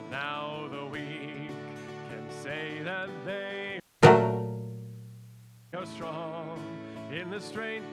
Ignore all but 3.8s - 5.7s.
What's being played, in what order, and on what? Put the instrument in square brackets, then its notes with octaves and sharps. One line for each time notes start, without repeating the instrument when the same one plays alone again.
[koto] A#2 F#3 A3 A#4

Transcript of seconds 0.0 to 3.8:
now the weak can say that they